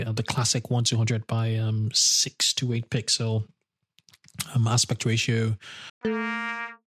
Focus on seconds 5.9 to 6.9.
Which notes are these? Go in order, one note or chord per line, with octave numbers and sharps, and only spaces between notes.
A3 A#3